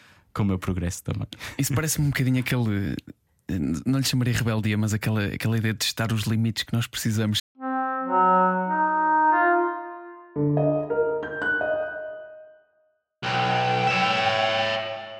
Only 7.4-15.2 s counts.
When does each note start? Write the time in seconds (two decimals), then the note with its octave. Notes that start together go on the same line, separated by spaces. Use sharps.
7.58 C4
8.03 F#3
8.68 D#4
9.32 F4
10.36 D3
10.57 D#5
10.90 A#4
11.23 G6
11.42 F#6
11.61 D#5
13.24 B1 G5
13.87 C#5 E5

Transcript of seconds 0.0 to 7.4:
com o meu progresso também. Isso parece-me um bocadinho aquele não lhe chamaria rebeldia, mas aquela, aquela ideia de testar os limites que nós precisamos